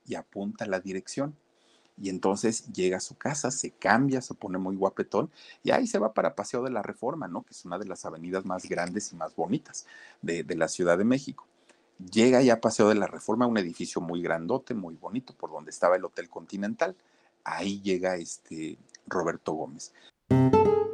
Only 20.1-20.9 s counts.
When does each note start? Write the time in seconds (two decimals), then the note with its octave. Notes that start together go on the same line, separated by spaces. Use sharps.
20.31 C3
20.53 A4
20.65 G#4